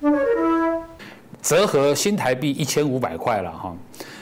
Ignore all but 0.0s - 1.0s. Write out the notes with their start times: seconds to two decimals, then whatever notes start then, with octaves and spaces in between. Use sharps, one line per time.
0.01 D4
0.12 C#5
0.24 A#4
0.35 E4